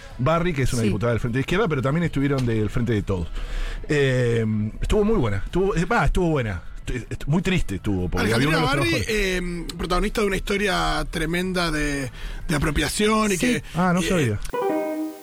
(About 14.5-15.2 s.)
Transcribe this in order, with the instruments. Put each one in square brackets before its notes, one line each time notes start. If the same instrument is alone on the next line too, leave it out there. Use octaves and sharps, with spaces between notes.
[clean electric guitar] B4
G4
D#4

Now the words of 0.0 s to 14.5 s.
Barri, que es una Sí. diputada del Frente de Izquierda, pero también estuvieron del Frente de Todos. Eh, estuvo muy buena, estuvo, eh, va, estuvo buena. Muy triste estuvo. Porque los Barri, eh, protagonista de una historia tremenda de, de apropiación y Sí. que. Ah, no eh, sabía.